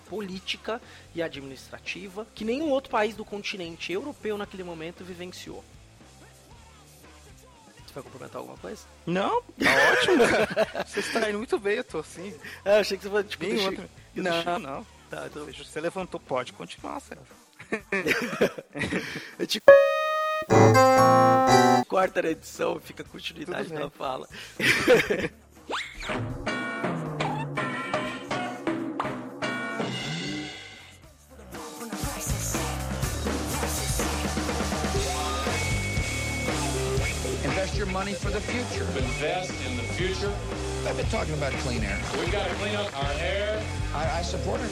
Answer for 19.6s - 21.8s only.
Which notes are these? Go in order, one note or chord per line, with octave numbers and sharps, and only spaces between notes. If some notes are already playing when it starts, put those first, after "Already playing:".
C#5 D#5 D#6
E2 A2 C#3 F#3 G3
C4 C5
A#1 C#6
B2 B3 G4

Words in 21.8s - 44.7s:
corto na edição, fica continuidade na fala. money for the future. Invest in the future. I've been talking about clean air. We got to clean up our air. I, I support a